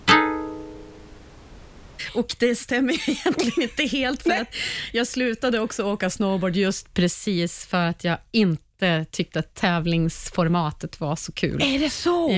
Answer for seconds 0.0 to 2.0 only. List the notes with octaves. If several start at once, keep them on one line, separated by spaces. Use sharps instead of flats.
D#4 G#4 A4 B4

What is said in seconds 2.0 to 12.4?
och det stämmer ju egentligen inte helt, för att jag slutade också åka snowboard just precis för att jag inte tyckte att tävlingsformatet var så kul. Är det så?